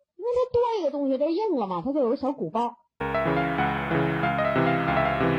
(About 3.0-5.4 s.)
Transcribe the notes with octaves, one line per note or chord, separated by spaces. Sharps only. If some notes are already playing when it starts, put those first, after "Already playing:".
Already playing: C#2 A#4
E5
C#3 E3
F5
C#2 F#5
C#3 E3
C#2 F5
D#5
E5
C3 E3
F5
C#2 F5
E5
F5
C3 E3